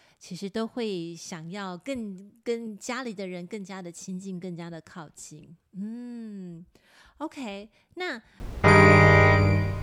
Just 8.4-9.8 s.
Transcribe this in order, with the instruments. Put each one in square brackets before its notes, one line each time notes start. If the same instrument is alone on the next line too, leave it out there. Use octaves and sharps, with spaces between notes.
[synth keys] G2 D#3 D7 [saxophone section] G3 G#3